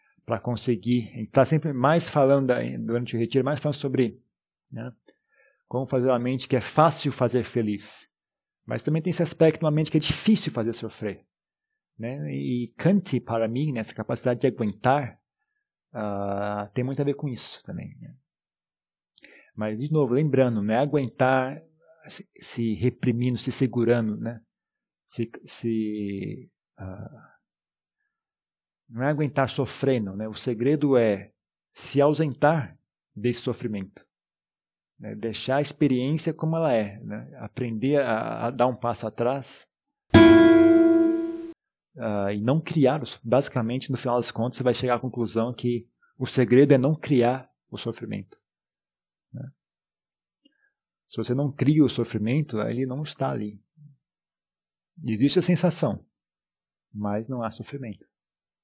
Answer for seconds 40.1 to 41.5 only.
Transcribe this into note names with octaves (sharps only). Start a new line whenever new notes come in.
A3 E4 F4